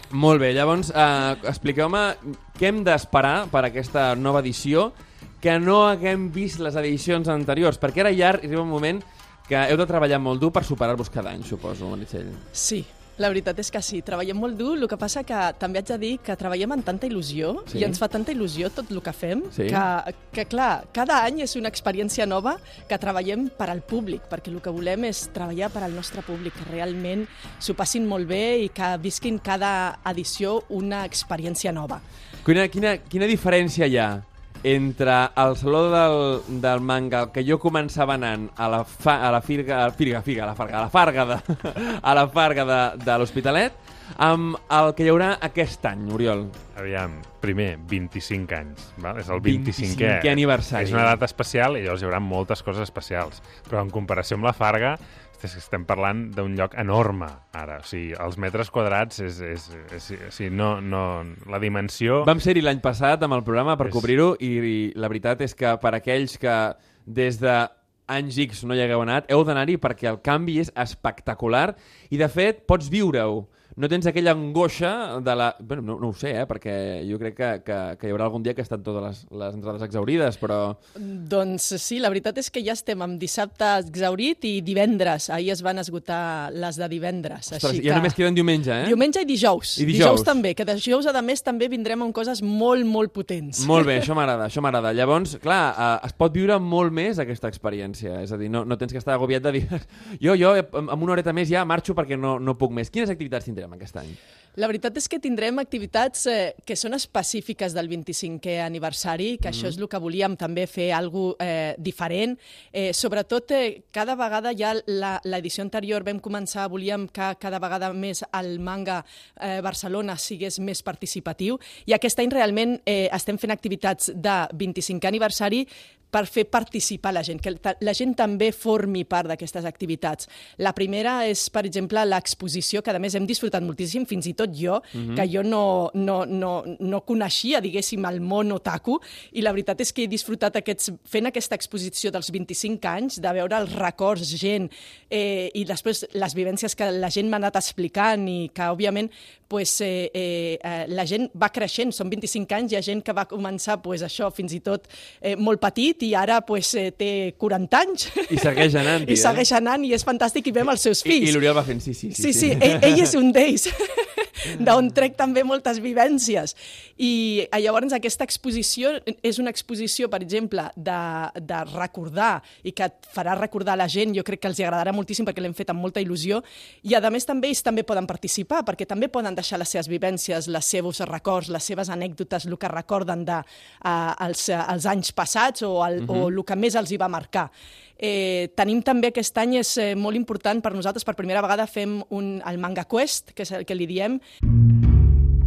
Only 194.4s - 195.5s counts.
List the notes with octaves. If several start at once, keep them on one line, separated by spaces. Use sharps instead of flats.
F#2 A#2
G1 C#2